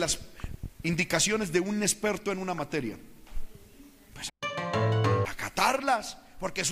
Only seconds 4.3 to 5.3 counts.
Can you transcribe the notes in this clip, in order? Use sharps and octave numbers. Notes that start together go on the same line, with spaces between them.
D5
F3
A2
F#5
G2